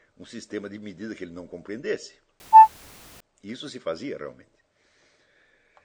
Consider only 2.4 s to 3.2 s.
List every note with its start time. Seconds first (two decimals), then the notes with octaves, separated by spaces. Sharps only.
2.53 A5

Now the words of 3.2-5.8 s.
Isso se fazia realmente.